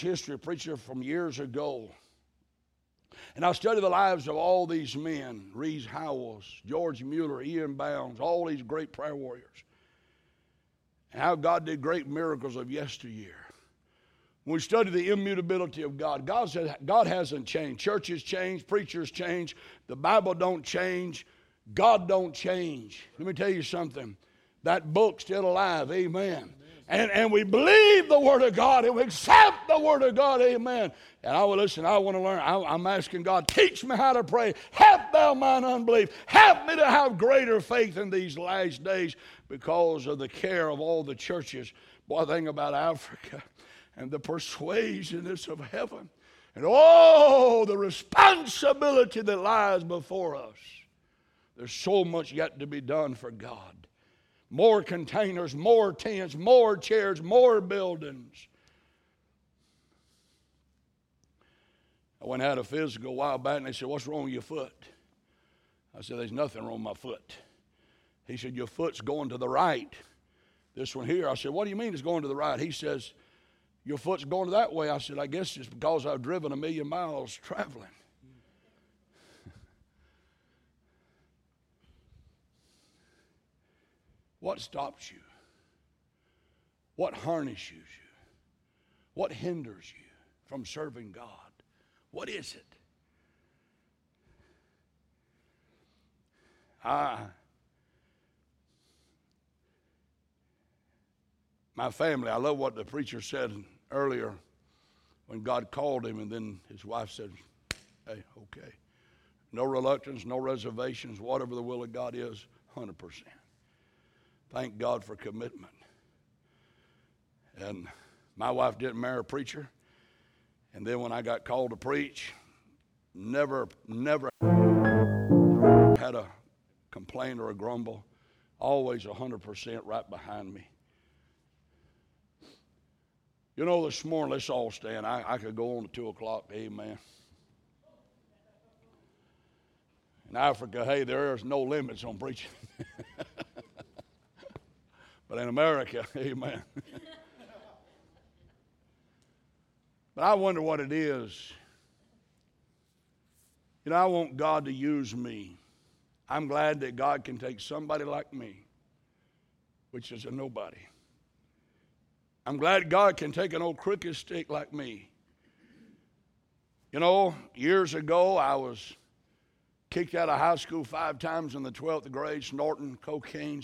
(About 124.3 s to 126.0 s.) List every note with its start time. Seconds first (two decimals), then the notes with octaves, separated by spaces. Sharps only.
124.42 A2 F3
124.85 G#1 G#6
125.29 A#2 D3 F3
125.62 A#1 E4 G#4 F5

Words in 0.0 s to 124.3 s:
history, preacher from years ago. And I studied the lives of all these men Rees Howells, George Mueller, E.M. Bounds, all these great prayer warriors and how God did great miracles of yesteryear. When we study the immutability of God, God said God hasn't changed. Churches change, preachers change, the Bible don't change, God don't change. Let me tell you something. That book's still alive. Amen. And, and we believe the Word of God and we accept the Word of God. Amen. And I will listen, I want to learn. I, I'm asking God, teach me how to pray. Help thou mine unbelief. Help me to have greater faith in these last days because of the care of all the churches. Boy, thing about Africa and the persuasiveness of heaven. And oh, the responsibility that lies before us. There's so much yet to be done for God more containers, more tents, more chairs, more buildings. I went out a physical a while back, and they said, What's wrong with your foot? I said, There's nothing wrong with my foot. He said, Your foot's going to the right. This one here. I said, What do you mean it's going to the right? He says, Your foot's going that way. I said, I guess it's because I've driven a million miles traveling. What stops you? What harnesses you? What hinders you from serving God? What is it? I, my family, I love what the preacher said earlier when God called him, and then his wife said, Hey, okay. No reluctance, no reservations, whatever the will of God is, 100%. Thank God for commitment. And my wife didn't marry a preacher. And then when I got called to preach, never, never